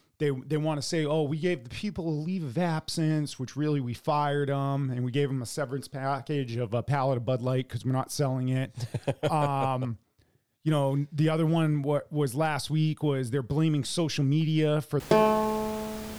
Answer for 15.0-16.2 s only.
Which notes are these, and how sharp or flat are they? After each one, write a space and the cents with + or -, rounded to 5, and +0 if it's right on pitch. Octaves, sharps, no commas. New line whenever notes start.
A3 -30